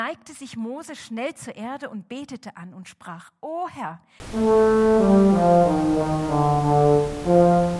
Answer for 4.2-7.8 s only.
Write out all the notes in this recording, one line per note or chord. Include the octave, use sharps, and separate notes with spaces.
A3
G3
F3
D#3
D#3
D3
D3
F3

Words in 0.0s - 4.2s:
neigte sich Mose schnell zur Erde und betete an und sprach, O Herr,